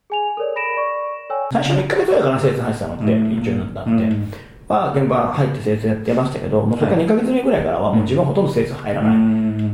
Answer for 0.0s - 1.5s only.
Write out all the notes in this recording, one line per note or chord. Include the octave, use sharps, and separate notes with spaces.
G#4 G#5 F7
A4 A#4 C#5 D5
B5 A#6 D7 E7
D5 C#6
A4 C#5 G5 G#5 E6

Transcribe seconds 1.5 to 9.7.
最初の1ヶ月ぐらいかな、施設入ってたのって、うん。院長になって、うん。は現場入って施設やってましたけど、もうそれから2ヶ月目ぐらいからは、もう自分はほとんど施設入らうない、ん。